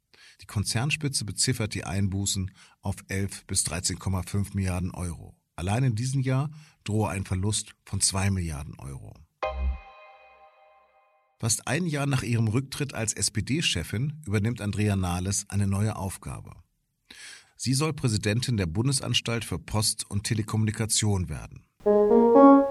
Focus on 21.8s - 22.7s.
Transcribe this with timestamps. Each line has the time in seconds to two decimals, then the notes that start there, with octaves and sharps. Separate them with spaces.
21.86 G#3
22.10 A#3
22.35 C#4